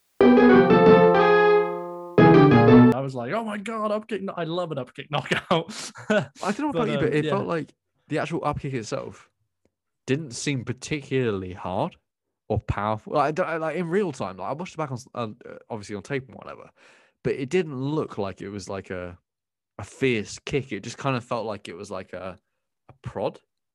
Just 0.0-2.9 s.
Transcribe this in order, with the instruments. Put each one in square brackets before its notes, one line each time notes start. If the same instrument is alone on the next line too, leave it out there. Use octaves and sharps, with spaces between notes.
[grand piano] B3 [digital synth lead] G4
[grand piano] B3 [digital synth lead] G#4
[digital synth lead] F#4
[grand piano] F3 [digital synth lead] G4
[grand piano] F3 [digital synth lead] A4
[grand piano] F3 [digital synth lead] A4
[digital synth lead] G4
G#4
[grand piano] E3 [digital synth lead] G#4
[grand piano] D3 [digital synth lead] G4
[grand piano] A#2 [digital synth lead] G#4
[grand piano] B2 [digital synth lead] A4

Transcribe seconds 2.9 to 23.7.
I was like, oh my god, up kick! I love an up kick knockout. I don't know about but, you, but it yeah. felt like the actual up kick itself didn't seem particularly hard or powerful. Like, like in real time, like I watched it back on uh, obviously on tape and whatever, but it didn't look like it was like a a fierce kick. It just kind of felt like it was like a a prod.